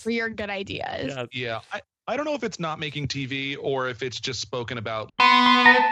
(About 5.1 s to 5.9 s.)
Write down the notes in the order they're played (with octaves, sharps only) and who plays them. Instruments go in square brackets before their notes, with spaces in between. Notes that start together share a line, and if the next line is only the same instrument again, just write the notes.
[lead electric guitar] B3 [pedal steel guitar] C6
[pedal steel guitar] C6
A#5
A5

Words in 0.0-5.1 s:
for your good ideas. Yes. Yeah. I, I don't know if it's not making TV or if it's just spoken about,